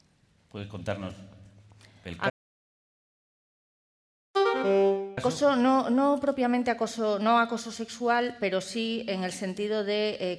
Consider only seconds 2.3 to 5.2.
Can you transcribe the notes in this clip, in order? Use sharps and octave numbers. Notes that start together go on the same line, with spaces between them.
G4
A#4
C4
G3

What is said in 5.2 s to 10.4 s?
Acoso, no, no propiamente acoso, no acoso sexual, pero sí en el sentido de eh,